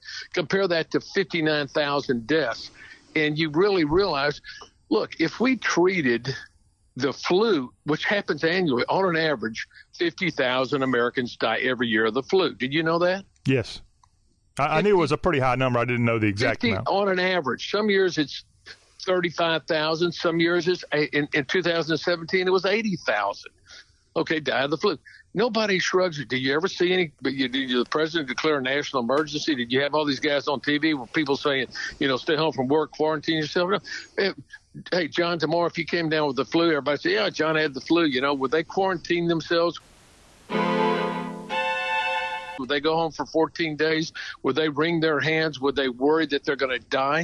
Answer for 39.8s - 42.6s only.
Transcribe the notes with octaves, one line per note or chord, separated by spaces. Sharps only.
F3 G#3 B3 A4 B4
C5 F#5 A5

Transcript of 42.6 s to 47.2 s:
Would they go home for 14 days? Would they wring their hands? Would they worry that they're going to die?